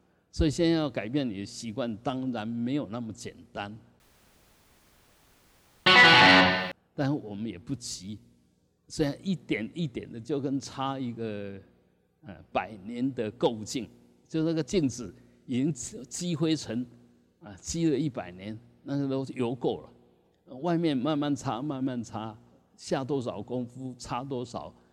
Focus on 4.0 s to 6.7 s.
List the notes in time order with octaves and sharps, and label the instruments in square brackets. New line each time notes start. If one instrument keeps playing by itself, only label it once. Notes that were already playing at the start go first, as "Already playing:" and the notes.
[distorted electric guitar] F#3
B3
E3
B2
F#2